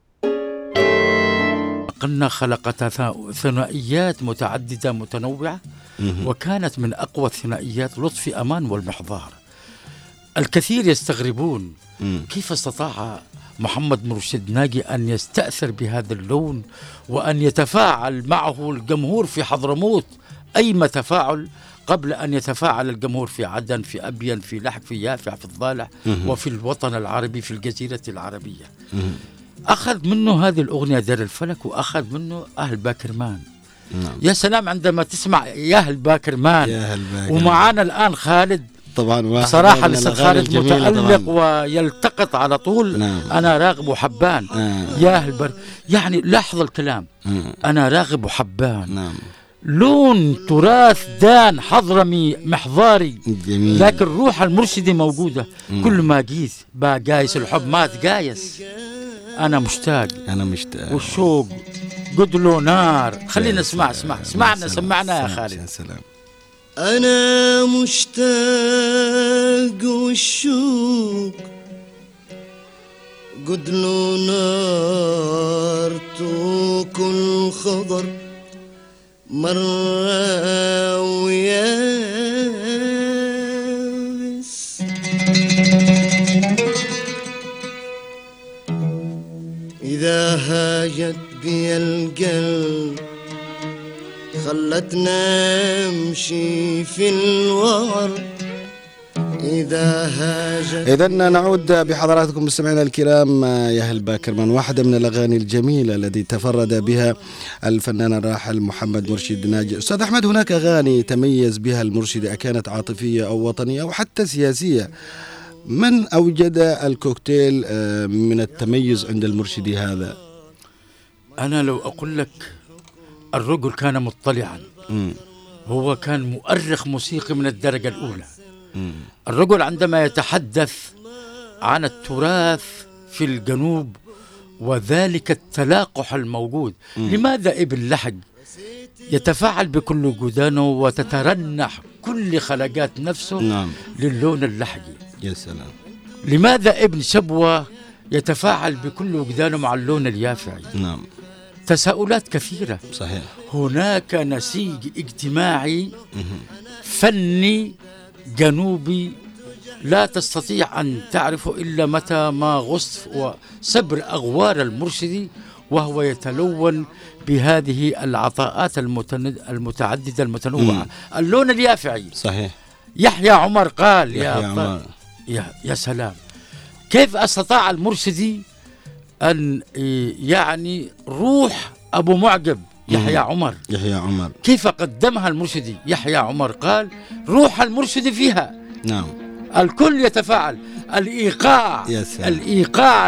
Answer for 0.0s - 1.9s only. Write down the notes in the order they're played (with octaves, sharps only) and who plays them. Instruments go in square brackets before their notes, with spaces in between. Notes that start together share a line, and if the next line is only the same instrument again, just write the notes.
[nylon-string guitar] C#4 G#4 D5
[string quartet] F#2 D#3 C6 [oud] A3 C#4 A4 [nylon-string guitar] G4 [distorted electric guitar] E5
[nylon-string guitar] D4 E4